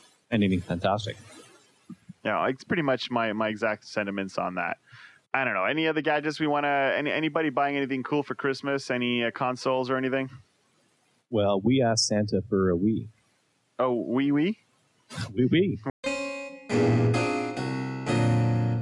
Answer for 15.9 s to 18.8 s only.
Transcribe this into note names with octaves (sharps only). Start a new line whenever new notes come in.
C#4 C5
A1 E2 G2 A#2 G3 G#3
C4 D4 D#4 F4 F#4 G#4
C2 F#4
F2 A#2 D3 F3 F#3 D#5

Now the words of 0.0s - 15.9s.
anything fantastic. Yeah, it's pretty much my my exact sentiments on that. I don't know. Any other gadgets we want to? Any anybody buying anything cool for Christmas? Any uh, consoles or anything? Well, we asked Santa for a Wii. Oh, wee wee, Wii wee.